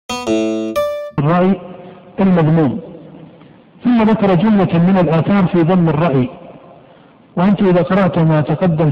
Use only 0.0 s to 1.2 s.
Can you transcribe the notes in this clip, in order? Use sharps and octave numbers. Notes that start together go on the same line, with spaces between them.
B3
A2
D5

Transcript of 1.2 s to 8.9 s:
الرأي المذموم. ثم ذكر جملة من الآثار في ذم الرأي وأنت إذا قرأت ما تقدم